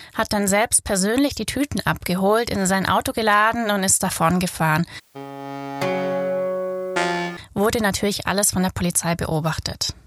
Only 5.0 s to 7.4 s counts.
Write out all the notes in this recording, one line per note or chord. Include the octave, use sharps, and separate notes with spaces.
C#3
F#3
F3